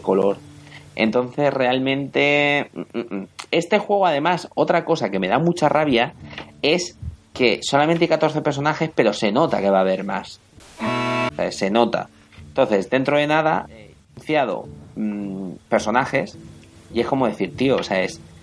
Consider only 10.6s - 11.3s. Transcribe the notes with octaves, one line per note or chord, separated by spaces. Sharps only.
B2 A3 E4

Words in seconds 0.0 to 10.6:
color. Entonces realmente mm, mm, mm. este juego además otra cosa que me da mucha rabia es que solamente hay 14 personajes pero se nota que va a haber más.